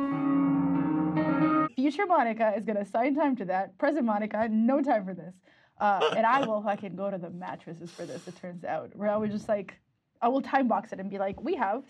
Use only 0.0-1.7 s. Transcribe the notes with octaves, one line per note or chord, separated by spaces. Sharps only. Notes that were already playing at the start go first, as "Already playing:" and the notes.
Already playing: C#4
D#3
F2
F2
D#3
F2
F2 D#4
C#4
D#3 D#4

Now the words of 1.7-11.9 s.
future Monica is going to assign time to that. Present Monica, no time for this. Uh, and I will fucking go to the mattresses for this, it turns out. Where I would just like, I will time box it and be like, we have